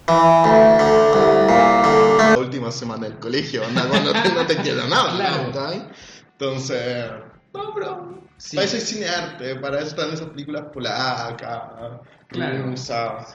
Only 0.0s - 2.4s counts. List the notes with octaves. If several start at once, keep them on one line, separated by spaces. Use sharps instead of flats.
E3
D2
D3
C2
A#2
D3
A3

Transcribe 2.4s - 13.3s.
última semana del colegio. Onda, cuando no te, no te queda nada. Claro. ¿cachai? Entonces. No, pero. Sí. Para eso es cinearte. Para eso están esas películas polacas. Claro. rusas.